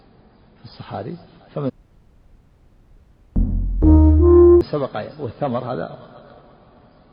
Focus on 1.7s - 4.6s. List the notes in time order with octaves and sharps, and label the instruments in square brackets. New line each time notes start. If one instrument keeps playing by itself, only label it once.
[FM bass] F1
[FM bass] D#2 [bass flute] D#4
[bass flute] F4